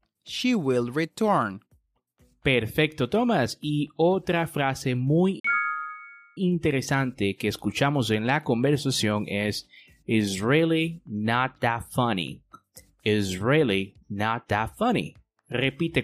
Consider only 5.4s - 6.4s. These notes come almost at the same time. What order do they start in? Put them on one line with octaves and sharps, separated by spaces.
C#7 F6 G#6 D#6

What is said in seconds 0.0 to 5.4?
she will return. Perfecto, Thomas. Y otra frase muy